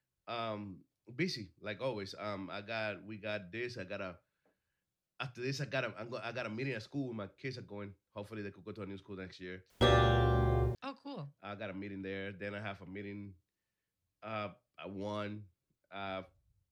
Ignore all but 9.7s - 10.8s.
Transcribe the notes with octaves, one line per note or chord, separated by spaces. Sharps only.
C#2 A#2 F#3 F4 G4 B4 D5